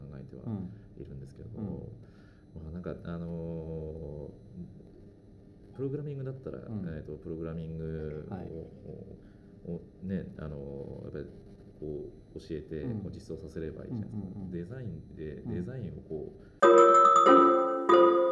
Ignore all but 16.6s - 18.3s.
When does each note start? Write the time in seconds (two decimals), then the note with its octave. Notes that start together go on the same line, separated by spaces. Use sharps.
16.62 F4 A#4 C#5 D#6
16.78 E6
16.94 E6
17.05 D#6
17.16 D#6
17.26 C#4 F4 A4 C5 E6
17.89 F4 A4 C5 D#6